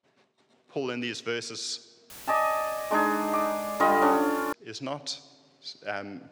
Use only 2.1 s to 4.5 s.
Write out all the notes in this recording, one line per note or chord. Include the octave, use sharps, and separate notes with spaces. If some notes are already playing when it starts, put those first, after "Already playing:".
D5 D#5 G#5 A5
G#3 D4 D#4 G#4
D6
D3 G3 F4 D#5
C#4 D4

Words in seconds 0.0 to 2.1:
Paul, in these verses,